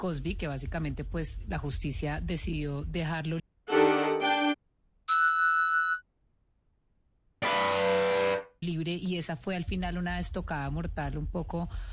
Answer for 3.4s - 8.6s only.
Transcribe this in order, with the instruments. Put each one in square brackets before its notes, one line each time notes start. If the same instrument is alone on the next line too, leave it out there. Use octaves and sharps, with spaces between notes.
[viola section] D#3 D4 D#4 G4 A4 F#5
D4 G5
[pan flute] E6 [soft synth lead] F#6
[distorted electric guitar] B4 D5